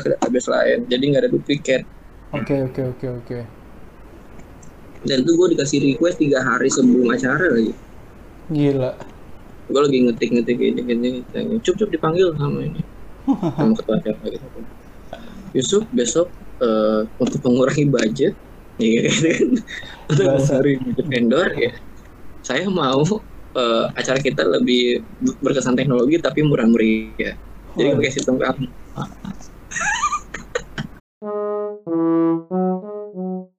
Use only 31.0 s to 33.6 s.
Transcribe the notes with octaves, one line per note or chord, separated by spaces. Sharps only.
G#3
E3
F#3
G#3
F#3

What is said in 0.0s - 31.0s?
ke database lain. Jadi nggak ada duplikat Oke, oke, oke, oke. Dan itu gue dikasih request tiga hari sebelum acara lagi. Gila. gue lagi ngetik ngetik ini ini ini. Cup cup dipanggil sama ini. Sama ketua siapa gitu Yusuf besok eh, untuk mengurangi budget ya kan? Untuk mengurangi budget vendor ya. Saya mau eh, acara kita lebih berkesan teknologi tapi murah meriah jadi Waduh. pakai sistem kamu